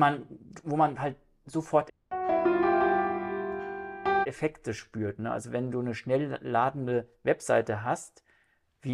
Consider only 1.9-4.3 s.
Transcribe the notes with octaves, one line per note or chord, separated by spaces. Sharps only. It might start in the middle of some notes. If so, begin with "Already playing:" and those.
F#4
E4
F4
G4
G4
G4